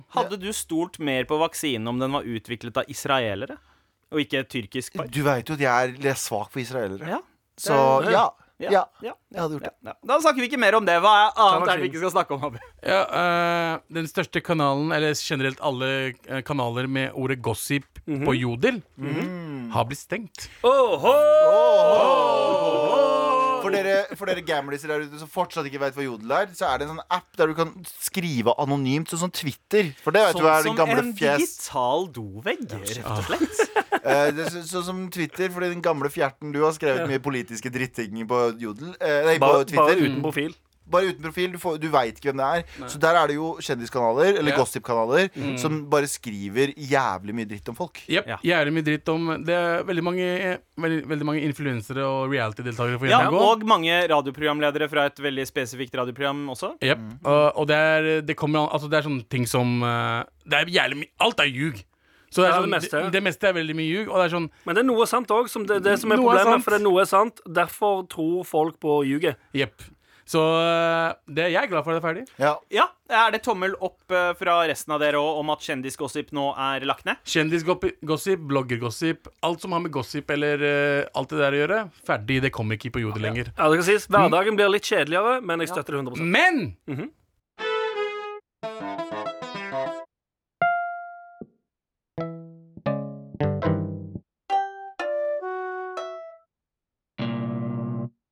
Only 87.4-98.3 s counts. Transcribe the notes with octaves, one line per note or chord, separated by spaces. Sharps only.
A4 B4
G#4
A3
G2
E4
G#2
E5
B3
G3
C3
E4
F5
E3 E5
C#3 G#3 D5
G2 D3
G2 D#3 E3 B4 C5 E5
G4 G5
F4 D5
F#4
E5
C2 A#2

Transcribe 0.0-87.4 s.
hadde du stolt mer på vaksinen om den var utviklet av israelere? Og ikke tyrkisk par? Du vet jo at jeg er svak for israelere. Ja. Så ja. Ja. Jeg hadde gjort det. Ja. Da snakker vi ikke mer om det. Hva er annet er det vi ikke skal snakke om? Eh, den største kanalen, eller generelt alle eh, kanaler med ordet gossip på Jodel, har blitt stengt. Åhå! For dere, for dere gamliser der ute som fortsatt ikke vet hva Jodel er, så er det en sånn app der du kan skrive anonymt, sånn som Twitter. For det vet du er den som en digital dovegg, rett og slett. Uh, det er så- Sånn som Twitter, fordi den gamle fjerten du har skrevet mye politiske dritting på Jodel. Eh, nei, på Twitter. bare uten profil. Bare uten profil. Du, får- du veit ikke hvem det er. Så der er det jo kjendiskanaler, eller Ja. gossipkanaler, som bare skriver jævlig mye dritt om folk. Yep, Ja. Jævlig mye dritt om Det er veldig mange, veldig, veldig mange influensere og reality-deltakere for Ja, gjennomgå. og mange radioprogramledere fra et veldig spesifikt radioprogram også. Yep. Og, og det er Det kommer an Altså det er sånne ting som uh, Det er jævlig mye Alt er ljug. Så det, er Ja, sånn, det meste. det, det meste er veldig mye ljug. Og det er sånn Men det er noe sant òg. Det, det som er Noe er problemet, sant. for det er noe er sant. Derfor tror folk på ljuget. Jepp. Så eh, det, jeg er glad for at det er ferdig. Ja. Ja, Er det tommel opp eh, fra resten av dere òg om at kjendisgossip nå er lagt ned? Kjendisgossip, bloggergossip, alt som har med gossip eller uh, alt det der å gjøre, ferdig. Det kommer ikke på jordet lenger. Ja, det kan sies, Hverdagen blir litt kjedeligere, men jeg støtter det 100% Men